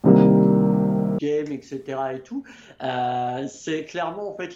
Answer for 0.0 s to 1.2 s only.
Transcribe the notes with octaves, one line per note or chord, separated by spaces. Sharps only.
C2 C3 D#3 G3 A#3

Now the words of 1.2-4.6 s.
game, etc. et tout. Euh, c'est clairement en fait